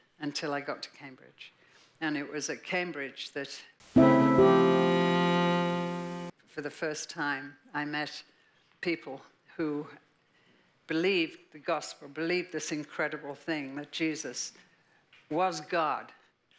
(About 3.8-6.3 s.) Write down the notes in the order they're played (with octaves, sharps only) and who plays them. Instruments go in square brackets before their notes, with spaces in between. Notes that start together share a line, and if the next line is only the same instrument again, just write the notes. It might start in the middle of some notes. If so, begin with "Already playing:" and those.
[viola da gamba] C#3 A3 [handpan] C4 E4 E5
[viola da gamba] F3 [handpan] G4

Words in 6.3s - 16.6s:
for the first time, I met people who believed the gospel, believed this incredible thing that Jesus was God.